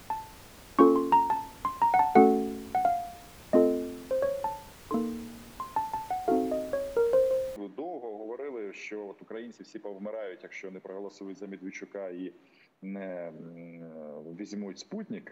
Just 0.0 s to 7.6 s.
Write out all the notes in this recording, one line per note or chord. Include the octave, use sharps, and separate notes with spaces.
A5
A#3 C#4 F4 A4 C#6
C6
A#5
A5
C6
A#5
F#5
A5
A3 C#4 F#4 A4 F#5
F#5
F5
A3 C4 F4 A4 D#5
C5
C#5
A5
A#3 D#4 A4 C6
C6
A5
A5
F#5
C4 D#4 F#4 A4 F5
D#5
C#5
A#4
C5
C5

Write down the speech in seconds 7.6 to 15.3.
довго говорили, що от українці всі повмирають, якщо не проголосують за Медведчука і не візьмуть спутник